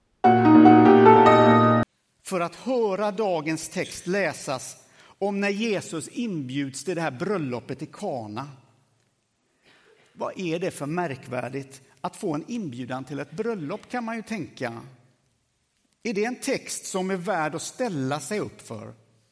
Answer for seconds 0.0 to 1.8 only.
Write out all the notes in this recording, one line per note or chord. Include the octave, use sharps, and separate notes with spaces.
A#2 F#4
D#4
A#2
F#4
A#2 G4
A4
A#2
D#5
A#2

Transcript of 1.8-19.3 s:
för att höra dagens text läsas om när Jesus inbjuds till det här bröllopet i Kana? Vad är det för märkvärdigt att få en inbjudan till ett bröllop kan man ju tänka. Är det en text som är värd att ställa sig upp för?